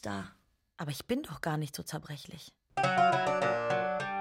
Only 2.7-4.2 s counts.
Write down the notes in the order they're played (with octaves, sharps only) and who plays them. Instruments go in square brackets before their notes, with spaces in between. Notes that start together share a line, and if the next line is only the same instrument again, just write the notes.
[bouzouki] G4
F#3 F#4
F4
F#3 E4
D4
A#2 D4
F#3
G3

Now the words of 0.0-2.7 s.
da. Aber ich bin doch gar nicht so zerbrechlich.